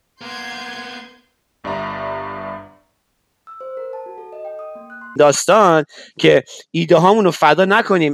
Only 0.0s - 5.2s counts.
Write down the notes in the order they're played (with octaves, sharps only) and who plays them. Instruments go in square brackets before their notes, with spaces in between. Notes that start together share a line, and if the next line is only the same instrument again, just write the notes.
[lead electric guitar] A#3 B3 [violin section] C6 G6 G#6
[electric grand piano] G1 G2 D5 E5 A#5
[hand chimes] E6
C5
A#4
A5
F#4
A4
D#5
G5
D#6
A#3
F#6
C6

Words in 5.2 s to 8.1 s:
داستان که ایده هامون رو فدا نکنیم.